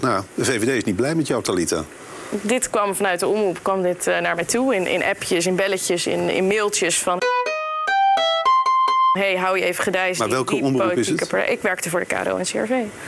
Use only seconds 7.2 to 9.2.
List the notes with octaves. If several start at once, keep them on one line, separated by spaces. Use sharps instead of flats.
B4
D#5
G5
E5
C6
C6
C6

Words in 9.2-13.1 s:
hey, hou je even gedijst. Maar welke omroep is het? Ik werkte voor de KRO en CRV.